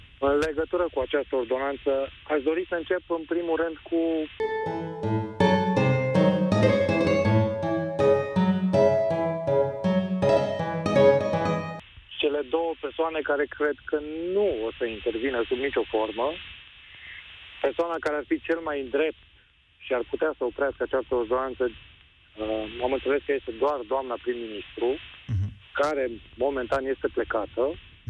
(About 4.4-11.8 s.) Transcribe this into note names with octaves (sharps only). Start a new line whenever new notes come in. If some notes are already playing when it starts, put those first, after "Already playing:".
Already playing: A4
E3
A2
F#3 A4
C3 C5
D#3 F#3
A2 D#5
C5
C#5
E3 C5
C5
C#5
A2 C#5
E3
C#3 D#5
F#3
C#3 E5
E3
C#3
F#3
C#3 D#5
E5
D#5
E3
D#5
C#3 C#5
D#5
E3
D#5